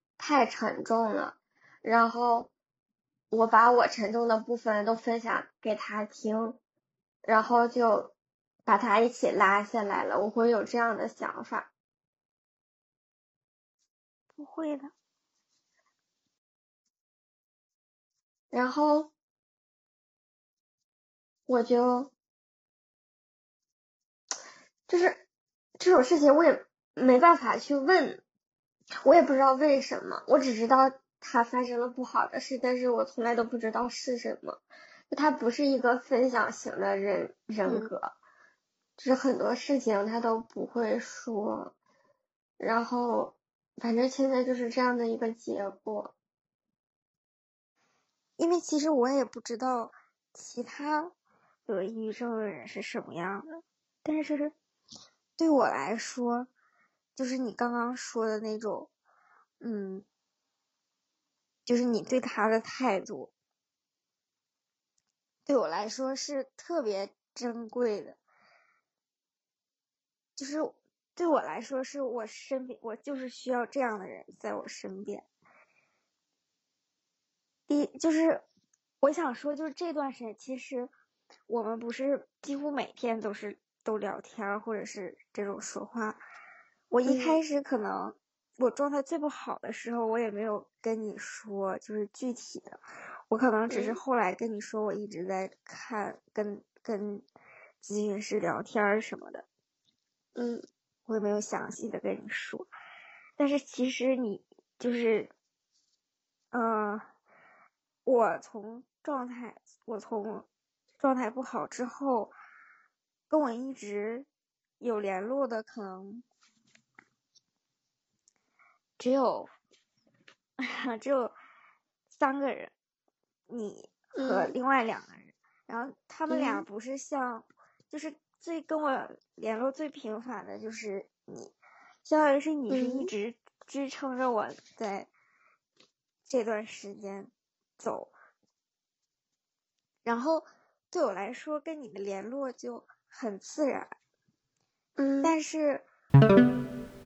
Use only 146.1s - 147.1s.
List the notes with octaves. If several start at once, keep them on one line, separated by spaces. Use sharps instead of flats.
C#3
A3
G3
B3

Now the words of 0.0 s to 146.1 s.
太沉重了，然后我把我沉重的部分都分享给他听，然后就把他一起拉下来了。我会有这样的想法？不会的。然后我就就是这种事情，我也。没办法去问，我也不知道为什么，我只知道他发生了不好的事，但是我从来都不知道是什么。他不是一个分享型的人人格，就是很多事情他都不会说，然后反正现在就是这样的一个结果。因为其实我也不知道其他得抑郁症的人是什么样的，但是对我来说。就是你刚刚说的那种，嗯，就是你对他的态度，对我来说是特别珍贵的。就是对我来说，是我身边，我就是需要这样的人在我身边。第一，就是我想说，就是这段时间，其实我们不是几乎每天都是都聊天，或者是这种说话。我一开始可能我状态最不好的时候，我也没有跟你说，就是具体的，我可能只是后来跟你说，我一直在看，跟跟咨询师聊天什么的。嗯，我也没有详细的跟你说，但是其实你就是，嗯，我从状态，我从状态不好之后，跟我一直有联络的可能只有只有三个人，你和另外两个人，然后他们俩不是像，就是。最跟我联络最频繁的就是你，相当于是你是一直支撑着我在这段时间走，然后对我来说跟你的联络就很自然，嗯，但是